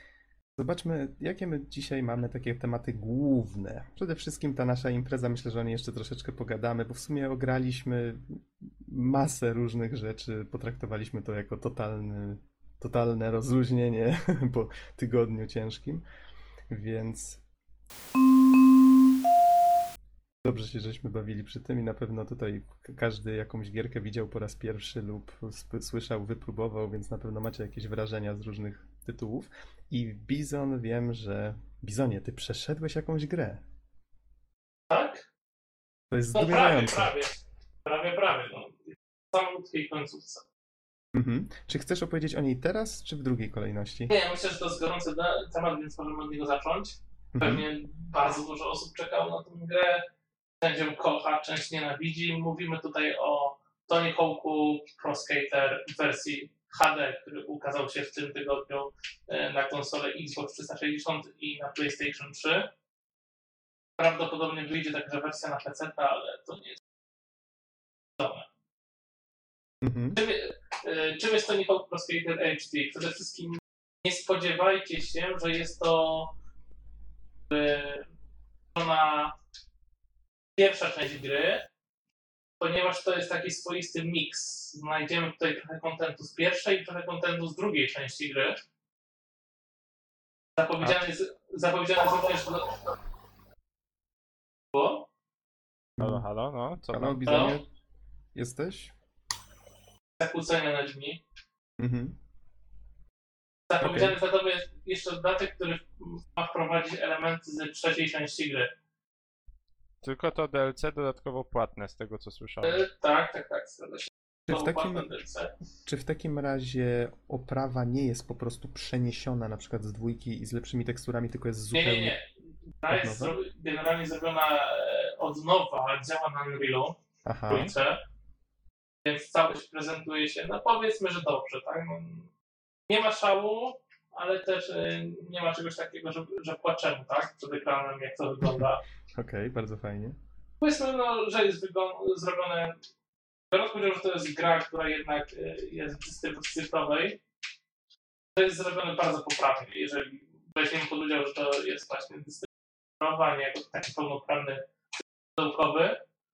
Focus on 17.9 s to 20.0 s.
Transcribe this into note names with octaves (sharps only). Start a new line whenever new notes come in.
C4
C4
F5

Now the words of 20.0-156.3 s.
dobrze się żeśmy bawili przy tym i na pewno tutaj każdy jakąś gierkę widział po raz pierwszy lub słyszał, wypróbował, więc na pewno macie jakieś wrażenia z różnych tytułów. I Bizon, wiem, że... Bizonie, ty przeszedłeś jakąś grę. Tak? To jest No prawie, zdumiewające. prawie. Prawie, prawie. No. W samolutkiej końcówce. Mhm. Czy chcesz opowiedzieć o niej teraz, czy w drugiej kolejności? Nie, ja myślę, że to jest gorący temat, więc możemy od niego zacząć. Mhm. Pewnie bardzo dużo osób czekało na tę grę. Część ją kocha, część nienawidzi. Mówimy tutaj o Tony Hawk'u Pro Skater w wersji HD, który ukazał się w tym tygodniu e, na konsolę Xbox 360 i na PlayStation 3. Prawdopodobnie wyjdzie także wersja na PC, ale to nie jest wiadome. Mhm. E, Czym jest Tony Hawk Pro Skater HD? Przede wszystkim nie spodziewajcie się, że jest to e, ona pierwsza część gry, ponieważ to jest taki swoisty miks. Znajdziemy tutaj trochę kontentu z pierwszej i trochę kontentu z drugiej części gry. Zapowiedziany jest, zapowiedziany jest również... Było? Halo, halo, no, co Halo, tam? Bizonie? Jesteś? Zakłócenia na drzwi. Mhm. Zapowiedziany jest natomiast jeszcze dodatek, który ma wprowadzić elementy z trzeciej części gry. Tylko to DLC dodatkowo płatne, z tego co słyszałem. E, tak, tak, tak, zgadza się. Czy w, takim, czy w takim razie oprawa nie jest po prostu przeniesiona na przykład z dwójki i z lepszymi teksturami, tylko jest Nie, zupełnie... nie, nie. Gra Od jest zro- generalnie zrobiona e, od nowa, działa na Unrealu, Aha, trójce, więc całość prezentuje się, no powiedzmy, że dobrze, tak? No, nie ma szału, ale też e, nie ma czegoś takiego, że, że płaczemy, tak? Przed ekranem, jak to wygląda. okej, bardzo fajnie. Powiedzmy, no, że jest zrobione. Biorąc pod że to jest gra, która jednak e, jest w dystrybucji cyfrowej, to jest zrobione bardzo poprawnie. Jeżeli weźmiemy pod uwagę, że to jest właśnie dystrybucja nie jako taki pełnoprawny pudełkowy,